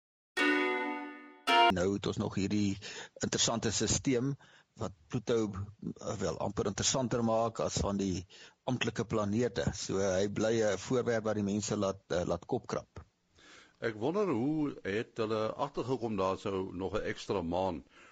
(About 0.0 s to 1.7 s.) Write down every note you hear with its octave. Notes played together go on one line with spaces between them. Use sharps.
B3 D4 F#4
C4 F4 A#4